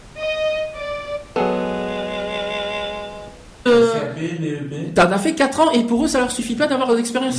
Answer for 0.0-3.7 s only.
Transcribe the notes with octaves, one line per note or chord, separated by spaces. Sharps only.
D#5
D5
F#3 G#3 B3 G#4 A4